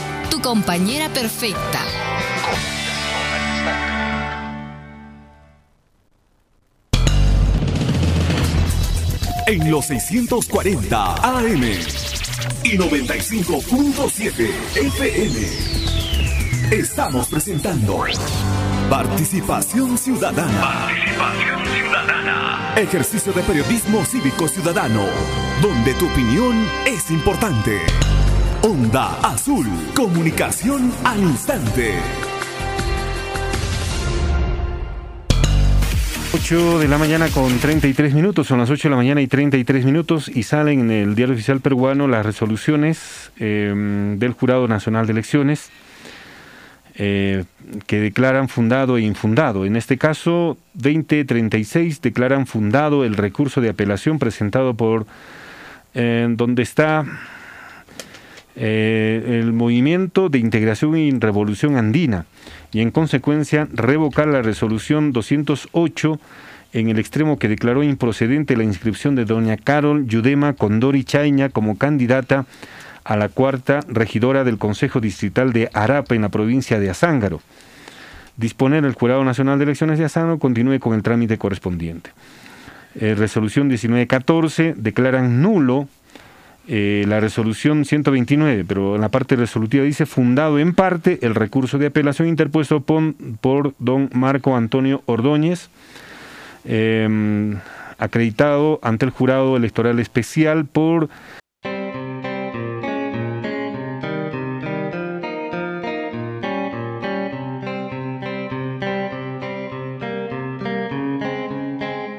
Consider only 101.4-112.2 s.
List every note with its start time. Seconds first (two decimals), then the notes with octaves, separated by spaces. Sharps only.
101.65 G3 C4
101.94 C3
102.24 G3 C4
102.54 A#2
102.83 G#3 C#4
103.14 A#2
103.44 G#3 C#4
103.74 C3
104.03 D#3 G3
104.33 C3
104.63 D#3 G3
104.93 F3
105.23 A#3 D#4
105.53 F3
105.84 A#3 D#4
106.13 A#2
106.43 G3 C#4
106.73 A#2
107.02 G3 C#4
107.33 C3
107.63 G3 C4
107.92 C3
108.22 G3 C4
108.52 C3
108.82 G3 C4
109.12 C3
109.42 G3 C4
109.72 C3
110.01 G3 A#3
110.32 C3
110.61 G3 A#3
110.91 C#3
111.21 G#3 C4
111.51 C#3
111.81 G#3 C4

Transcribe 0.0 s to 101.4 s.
tu compañera perfecta. En los 640 AM y 95.7 FM. Estamos presentando Participación Ciudadana. Participación Ciudadana. Ejercicio de periodismo cívico ciudadano, donde tu opinión es importante. Onda Azul, comunicación al instante. 8 de la mañana con 33 minutos, son las 8 de la mañana y 33 minutos y salen en el diario oficial peruano las resoluciones eh, del Jurado Nacional de Elecciones eh, que declaran fundado e infundado. En este caso, 2036 declaran fundado el recurso de apelación presentado por eh, donde está eh, el Movimiento de Integración y Revolución Andina y en consecuencia revocar la resolución 208 en el extremo que declaró improcedente la inscripción de doña Carol Yudema Condori Chaña como candidata a la cuarta regidora del Consejo Distrital de Arapa en la provincia de Azángaro. Disponer el Jurado Nacional de Elecciones de Azángaro continúe con el trámite correspondiente. Eh, resolución 1914 declaran nulo eh, la resolución 129, pero en la parte resolutiva dice fundado en parte el recurso de apelación interpuesto por, don Marco Antonio Ordóñez, eh, acreditado ante el jurado electoral especial por